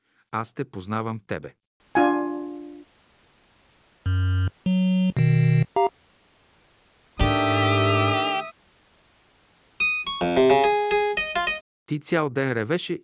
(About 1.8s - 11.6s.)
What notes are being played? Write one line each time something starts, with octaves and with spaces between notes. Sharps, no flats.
D4 F4 G#5
F#2
F#3
B2 D#3
G4 F5 A#5
G#2 D#3 A3 D4 G4 E5 D#6
D#6
C#6
F2
C3
C#3
G#4
G#4
D#5
F4
D#5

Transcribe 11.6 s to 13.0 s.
Ти цял ден ревеше